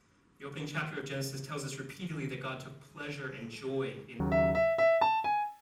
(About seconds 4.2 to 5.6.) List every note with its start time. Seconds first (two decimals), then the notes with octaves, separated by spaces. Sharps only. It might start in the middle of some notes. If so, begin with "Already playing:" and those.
Already playing: D#2 C#3 F#3
4.32 E5
4.55 E5
4.78 E5
5.01 A5
5.24 G#5